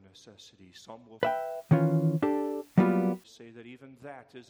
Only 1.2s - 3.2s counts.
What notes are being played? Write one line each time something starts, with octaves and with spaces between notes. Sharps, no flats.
B4 E5 G5
D#3 E3 C#4 F4
D4 G4 A4
F#3 G3 A#3 B3 D4 F4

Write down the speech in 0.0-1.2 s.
necessity. Some will